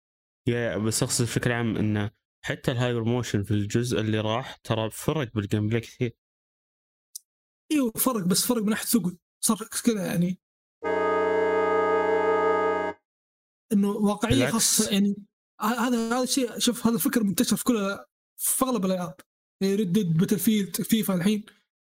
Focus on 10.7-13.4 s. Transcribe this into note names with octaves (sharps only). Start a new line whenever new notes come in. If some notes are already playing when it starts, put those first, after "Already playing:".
F#2 D#4 G#4 A4